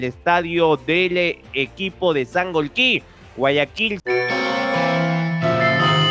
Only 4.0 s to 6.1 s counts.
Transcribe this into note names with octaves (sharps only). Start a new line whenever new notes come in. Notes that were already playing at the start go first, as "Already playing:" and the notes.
B2 A6 C#7 D7
G#3 A#3 C4 C#5 C#7
E3 B4
F#2 A#2 C#3 F3 E5
E6 A6 C7
G#2 C3 D#3 D#6 F#7